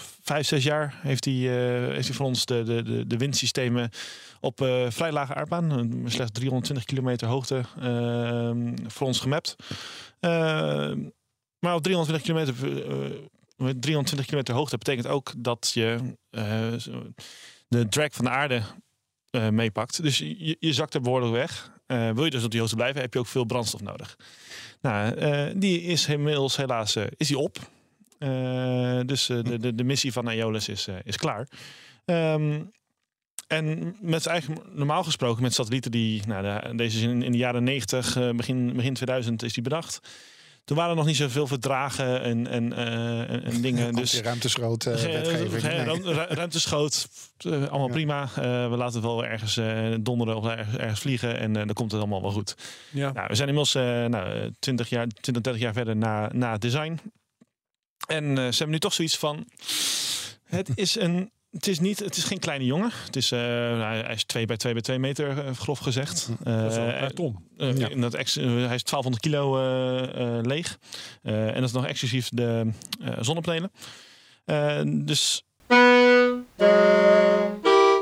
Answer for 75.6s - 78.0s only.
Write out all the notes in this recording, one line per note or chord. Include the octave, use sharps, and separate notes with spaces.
B3
F#3 G#3 D#5
E4 G4 A#4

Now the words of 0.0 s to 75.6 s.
vijf, zes jaar heeft die, eh, heeft die voor ons de, de, de, de windsystemen op vrij lage aardbaan, slechts 320 kilometer hoogte, voor ons gemapt. Maar op 320 kilometer, met 320 kilometer hoogte betekent ook dat je eh, de drag van de aarde eh, meepakt. Dus je, je zakt er behoorlijk weg. Eh, wil je dus op die hoogte blijven, heb je ook veel brandstof nodig. Nou, die is inmiddels helaas is die op. Dus de, de, de missie van Aeolus is, is klaar. Ehm, en met eigenlijk normaal gesproken met satellieten die, nou, de- deze in, in de jaren 90, eh, begin, begin 2000 is die bedacht. Toen waren er nog niet zoveel verdragen en, en, eh, en, en dingen. Dus Anti-ruimteschroot Ge- wetgeving. ge- Nee. ruim- ru- Ruimteschoot, allemaal Ja. prima. Eh, we laten het wel ergens eh, donderen of ergens, ergens vliegen en eh, dan komt het allemaal wel goed. Ja. Nou, we zijn inmiddels eh nou, 20, jaar, 20, 30 jaar verder na, na het design. En eh, ze hebben nu toch zoiets van... Het is een... Het is, niet, het is geen kleine jongen. Het is, eh, nou, hij is 2 bij 2 bij 2 meter, eh, grof gezegd. Dat is een Eh, ton. Ja. in dat ex- hij is 1200 kilo eh, eh, leeg. Eh, en dat is nog exclusief de eh, zonnepanelen. Eh, dus